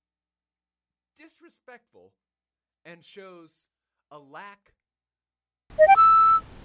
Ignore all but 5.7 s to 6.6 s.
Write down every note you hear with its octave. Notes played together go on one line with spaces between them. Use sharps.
D#5
G5
E6